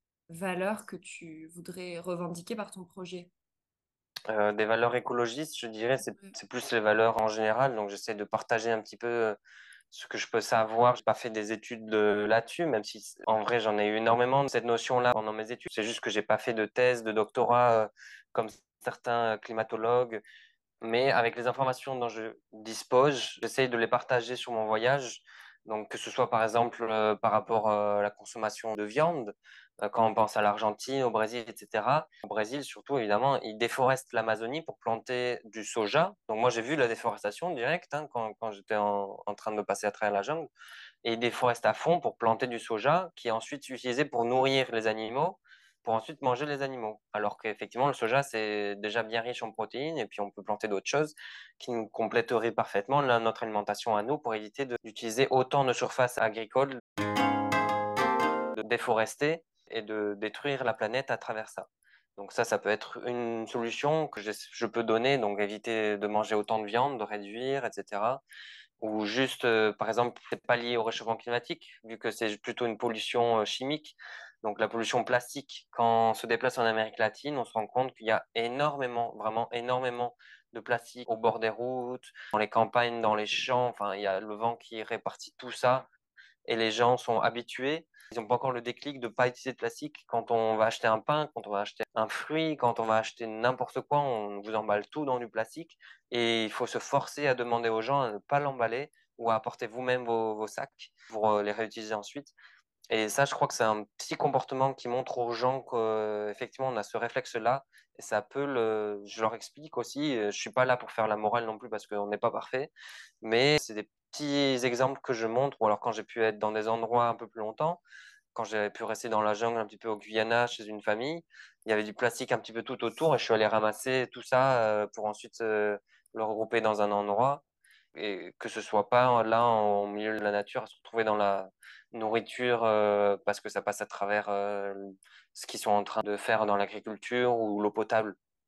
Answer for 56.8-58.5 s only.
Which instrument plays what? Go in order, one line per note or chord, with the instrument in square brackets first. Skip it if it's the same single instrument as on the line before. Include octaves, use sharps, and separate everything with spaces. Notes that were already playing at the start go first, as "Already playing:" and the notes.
[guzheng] G#2 G#3
B3 C#4 C5 C#5 F5
G#4 C5 E5
G#4
A#3 C4 G4 A4
D#4 F4 C5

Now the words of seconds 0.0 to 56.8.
valeurs que tu voudrais revendiquer par ton projet? Euh, des valeurs écologistes, je dirais, c'est Ouais. plus les valeurs en général. Donc, j'essaie de partager un petit peu euh, ce que je peux savoir. J'ai pas fait des études là-dessus, même si en vrai, j'en ai eu énormément de cette notion-là pendant mes études. C'est juste que j'ai pas fait de thèse, de doctorat euh, comme certains climatologues Mais avec les informations dont je dispose, j'essaye de les partager sur mon voyage. Donc, que ce soit par exemple euh, par rapport euh, à la consommation de viande, euh, quand on pense à l'Argentine, au Brésil, etc. Au Brésil, surtout, évidemment, ils déforestent l'Amazonie pour planter du soja. Donc, moi, j'ai vu la déforestation directe hein, quand, quand j'étais en, en, train de passer à travers la jungle. Et ils déforestent à fond pour planter du soja qui est ensuite utilisé pour nourrir les animaux pour ensuite manger les animaux. Alors qu'effectivement, le soja, c'est déjà bien riche en protéines et puis on peut planter d'autres choses qui nous compléteraient parfaitement notre alimentation à nous pour éviter d'utiliser autant de surfaces agricoles,